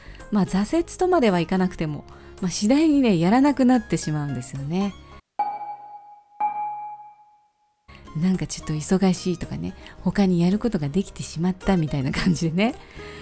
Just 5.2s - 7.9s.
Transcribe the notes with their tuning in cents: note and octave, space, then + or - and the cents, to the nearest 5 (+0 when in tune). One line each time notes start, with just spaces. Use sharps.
G#5 -15
G#5 +15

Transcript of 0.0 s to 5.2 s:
まあ、挫折とまではいかなくても、まあ、次第にねやらなくなってしまうんですよね。